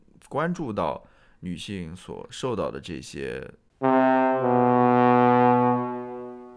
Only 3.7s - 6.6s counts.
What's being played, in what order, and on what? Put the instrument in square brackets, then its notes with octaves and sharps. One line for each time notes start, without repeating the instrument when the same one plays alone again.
[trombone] C3
B2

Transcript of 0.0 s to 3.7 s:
关注到女性所受到的这些